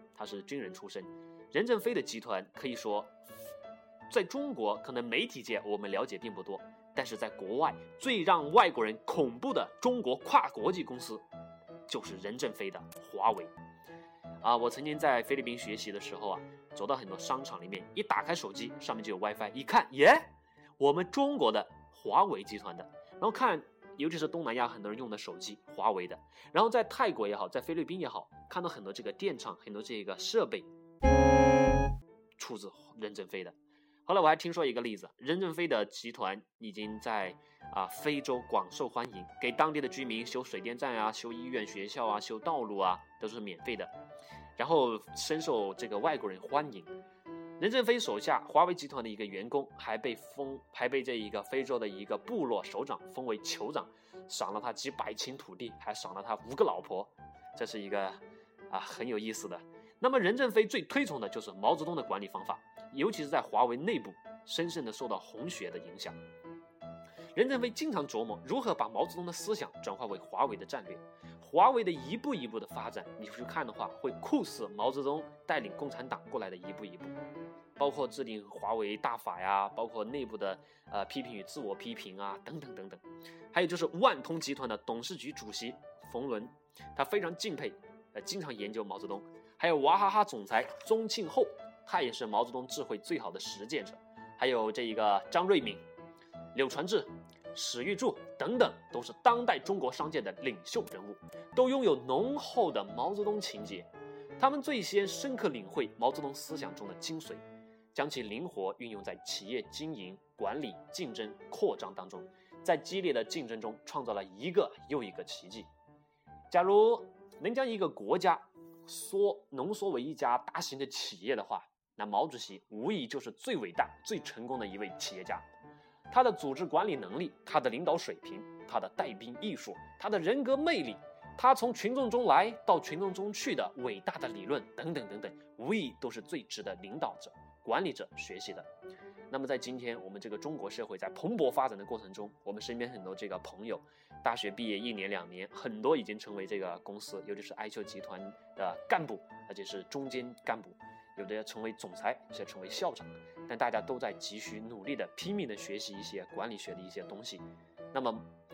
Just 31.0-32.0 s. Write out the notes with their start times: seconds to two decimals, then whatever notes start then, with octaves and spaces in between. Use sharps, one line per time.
31.04 D2 C#3 C4 G#5
31.67 F1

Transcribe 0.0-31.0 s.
他是军人出身。任正非的集团可以说，在中国可能媒体界我们了解并不多，但是在国外最让外国人恐怖的中国跨国际公司。就是任正非的华为，啊，我曾经在菲律宾学习的时候啊，走到很多商场里面，一打开手机，上面就有 WiFi，一看，耶，我们中国的华为集团的，然后看，尤其是东南亚很多人用的手机，华为的，然后在泰国也好，在菲律宾也好，看到很多这个电厂，很多这个设备，